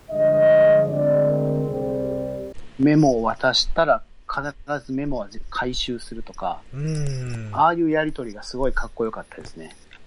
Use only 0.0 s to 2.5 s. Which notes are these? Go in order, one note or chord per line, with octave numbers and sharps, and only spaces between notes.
G2 D3 F3 G#3 D#5
D2 D3 G#3 C4 D5
A#4
C2 C3 G3 C4 G#4
G4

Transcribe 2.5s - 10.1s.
う、メモを渡したら必ずメモは回収するとか、ああいうやりとりがすごいかっこよかったですね。